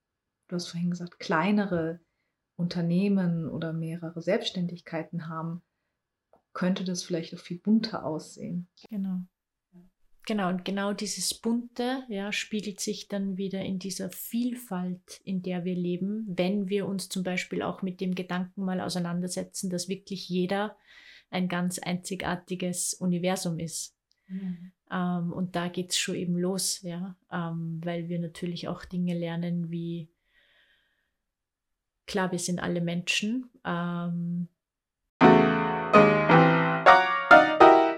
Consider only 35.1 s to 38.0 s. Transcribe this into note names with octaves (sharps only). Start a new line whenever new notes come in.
E2 C#3 A3 F#4
D#2 G#3 D#5
A1 E3 C4
C#5 F5 F#5 A#5 D6
D#4 D5 F5 F#5
E4 F#4 G4 A#4 D#5